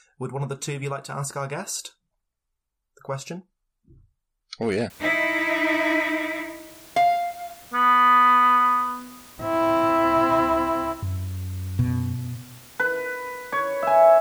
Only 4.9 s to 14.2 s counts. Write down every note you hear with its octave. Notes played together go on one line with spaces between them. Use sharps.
D#4 E4
F5
B3
C4 E4
F#2
B2
B4
C#5
E5 G#5